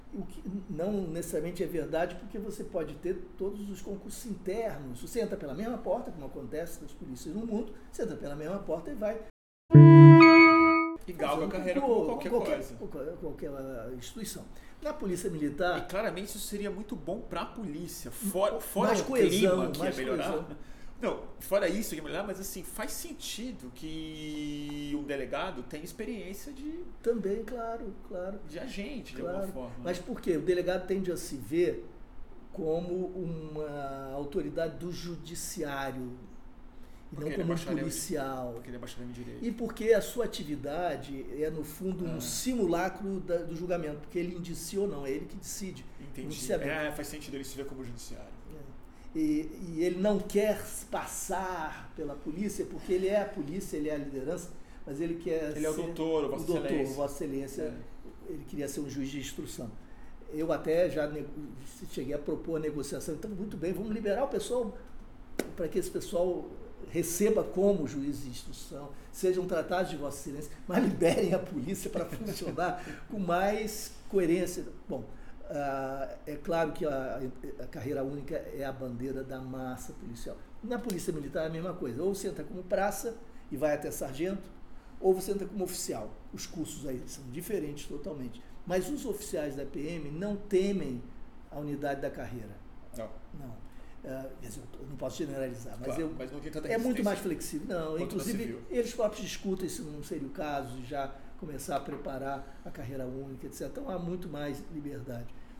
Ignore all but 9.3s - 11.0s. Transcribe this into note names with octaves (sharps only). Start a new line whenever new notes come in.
D3 E4
D#6 C#7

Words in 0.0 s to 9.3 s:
O que não necessariamente é verdade, porque você pode ter todos os concursos internos. Você entra pela mesma porta, como acontece nas polícias no mundo, você entra pela mesma porta e vai.